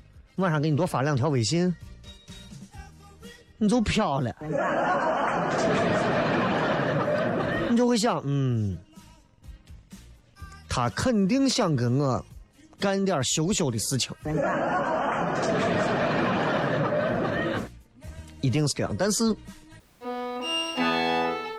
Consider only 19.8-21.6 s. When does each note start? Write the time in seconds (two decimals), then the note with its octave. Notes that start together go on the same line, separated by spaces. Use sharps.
20.02 B3
20.43 E4 F7
20.78 E2 B3 G#5 A5
21.25 A4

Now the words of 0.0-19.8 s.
晚上给你多发两条微信，你就飘了，你就会想，嗯，他肯定想跟我干点羞羞的事情。一定是这样，但是